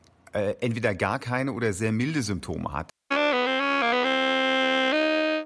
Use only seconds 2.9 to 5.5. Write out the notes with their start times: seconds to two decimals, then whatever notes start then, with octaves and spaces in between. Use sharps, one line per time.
3.11 C#4
3.17 D4
3.33 B3
3.46 C4
3.60 C#4
3.82 A#3
3.93 B3
4.04 C4
4.92 D#4